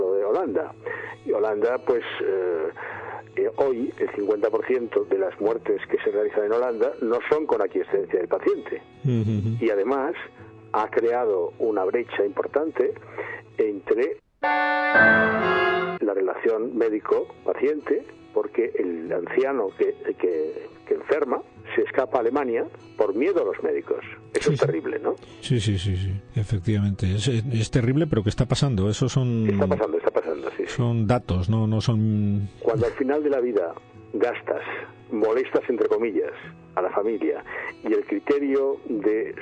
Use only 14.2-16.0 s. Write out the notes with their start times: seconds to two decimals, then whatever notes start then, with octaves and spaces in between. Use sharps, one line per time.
14.43 D4 C#5 F#5 A5
14.95 G#1 F2 A2 E3 A3 C#5 E5
15.39 F3 F#4 G#4 F5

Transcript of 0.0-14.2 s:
lo de Holanda. Y Holanda, pues eh, eh, hoy el 50% de las muertes que se realizan en Holanda no son con aquiescencia del paciente. Y además ha creado una brecha importante entre